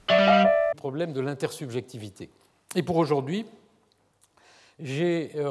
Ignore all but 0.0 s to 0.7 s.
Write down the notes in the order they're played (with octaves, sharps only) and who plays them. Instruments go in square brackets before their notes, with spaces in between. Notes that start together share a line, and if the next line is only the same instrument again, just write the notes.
[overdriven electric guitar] F#3 [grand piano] D5 E5
[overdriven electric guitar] G3
[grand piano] D#5 F5
D5 E5